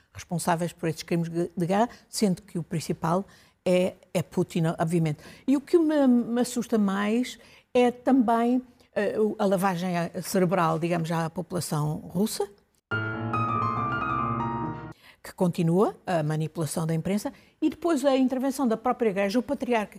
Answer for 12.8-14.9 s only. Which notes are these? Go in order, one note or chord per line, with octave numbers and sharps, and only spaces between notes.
A2 F6
A#1
A2 D#6
D6
A2
C6
C2 D6
F6
C2 D#6
D6
A#2 C6
A#2 A#5
D#3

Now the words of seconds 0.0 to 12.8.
responsáveis por estes crimes de guerra, sendo que o principal é, é Putin, obviamente. E o que me, me assusta mais é também a lavagem cerebral, digamos, à população russa,